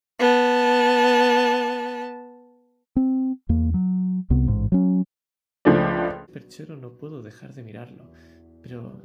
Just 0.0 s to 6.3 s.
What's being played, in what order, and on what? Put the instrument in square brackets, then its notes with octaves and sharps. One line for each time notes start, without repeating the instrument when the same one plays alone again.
[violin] B3 A5
[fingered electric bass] C4
E2 A#3
F#3
C2 C3 B3
A1 G#2
F#3 C#4
[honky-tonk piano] C#2 F3 A3 D4 D5